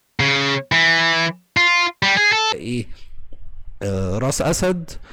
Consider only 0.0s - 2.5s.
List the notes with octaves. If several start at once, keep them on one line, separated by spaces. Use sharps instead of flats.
C#3
E3
F4
G3
G#4
A4